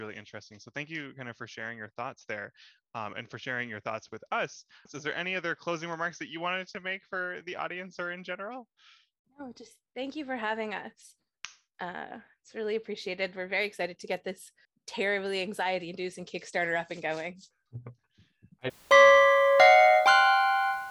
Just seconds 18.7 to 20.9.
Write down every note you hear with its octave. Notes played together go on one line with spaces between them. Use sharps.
C#5 C6 D6 B6
D#5 F#5 F6 C7
G5 C6 F6 F#6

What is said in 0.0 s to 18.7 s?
really interesting. So thank you kind of for sharing your thoughts there um, and for sharing your thoughts with us. So is there any other closing remarks that you wanted to make for the audience or in general? No, just thank you for having us. Uh, it's really appreciated. We're very excited to get this terribly anxiety inducing Kickstarter up and going. I